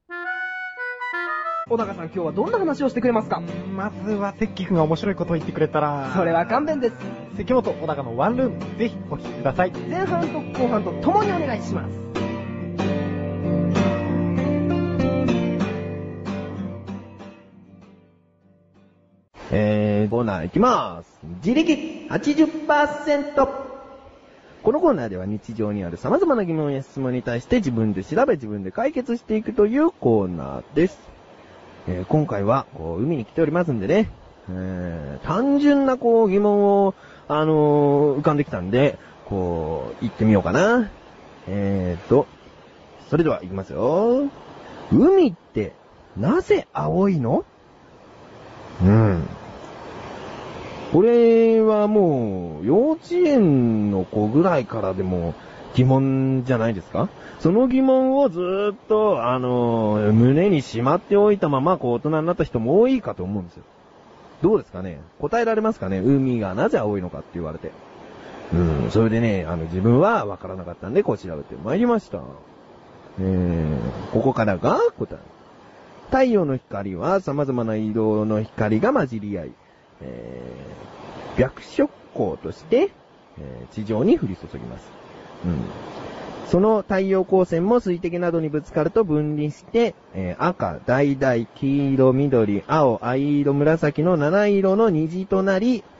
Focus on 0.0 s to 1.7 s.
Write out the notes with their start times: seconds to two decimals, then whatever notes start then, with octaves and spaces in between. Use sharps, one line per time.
0.10 F4
0.25 F#5
0.78 B4
1.01 B5
1.13 F4
1.28 D#5
1.44 E5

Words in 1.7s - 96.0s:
小高さん今日はどんな話をしてくれますか？まずは、関君が面白いことを言ってくれたら、それは勘弁です。関本小高のワンルーム、ぜひお聞きください。前半と後半と共にお願いします。えー、コーナー行きます。自力80%。このコーナーでは日常にある様々な疑問や質問に対して自分で調べ自分で解決していくというコーナーです。えー今回は、こう、海に来ておりますんでね、えー単純なこう疑問を、あのー浮かんできたんで、こう、行ってみようかな。えーと、それでは行きますよ。海って、なぜ青いの？うん。これはもう、幼稚園の子ぐらいからでも疑問じゃないですか？その疑問をずっと、あの、胸にしまっておいたまま、こう、大人になった人も多いかと思うんですよ。どうですかね？答えられますかね？海がなぜ青いのかって言われて。うん、それでね、あの、自分はわからなかったんで、こう調べてまいりました。えー、ここからが答え。太陽の光は様々な色の光が混じり合い、えー、白色光として、えー地上に降り注ぎます。うん。その太陽光線も水滴などにぶつかると分離して、えー赤、橙、黄色、緑、青、藍色、紫の七色の虹となり、